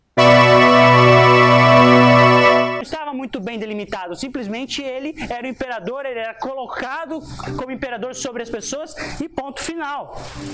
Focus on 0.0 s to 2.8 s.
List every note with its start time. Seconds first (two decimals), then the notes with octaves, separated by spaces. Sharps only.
0.17 B2 D5 E5 B5 C#6 E7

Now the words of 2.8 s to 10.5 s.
estava muito bem delimitado. Simplesmente ele era o imperador, ele era colocado como imperador sobre as pessoas e ponto final.